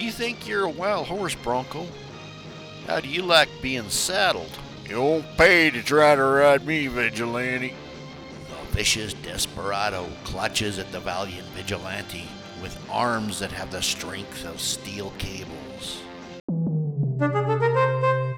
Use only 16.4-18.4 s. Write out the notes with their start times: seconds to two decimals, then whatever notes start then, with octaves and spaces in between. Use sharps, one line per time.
16.48 E3
16.67 D#3
16.85 D3
16.96 C#3
17.03 C3
17.21 D4
17.34 G#4
17.48 A4
17.61 A#4
17.75 C5
18.02 C5